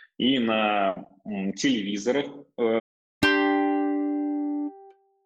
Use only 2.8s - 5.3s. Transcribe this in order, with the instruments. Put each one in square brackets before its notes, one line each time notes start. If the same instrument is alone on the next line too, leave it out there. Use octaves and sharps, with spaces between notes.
[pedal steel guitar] D4 C6 [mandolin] G4